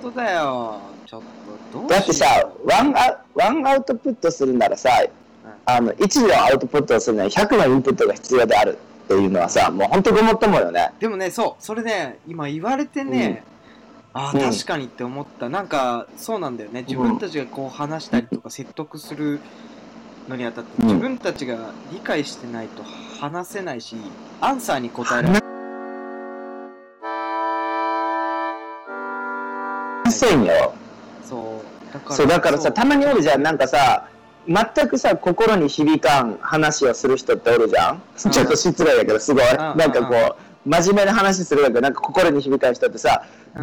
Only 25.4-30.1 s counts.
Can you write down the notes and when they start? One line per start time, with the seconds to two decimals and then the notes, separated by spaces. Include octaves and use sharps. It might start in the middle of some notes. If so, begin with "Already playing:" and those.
Already playing: A#3 C#4 F#4
27.02 E4 A4 D5 G5
28.86 B3 D4 G4 A#4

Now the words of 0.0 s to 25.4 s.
本当だよ。ちょっと、どうだってさワンアワンアウトプットするならさ あの1のアウトプットをするのに100のインプットが必要であるっていうのはさもう本当ごもっともよね。でもね、そう、それね、今言われてね、ああ、うん。確かにって思った。なんか、そうなんだよね。自分たちがこう話したりとか説得するのにあたって、うん。自分たちが理解してないと話せないし、アンサーに答えられない。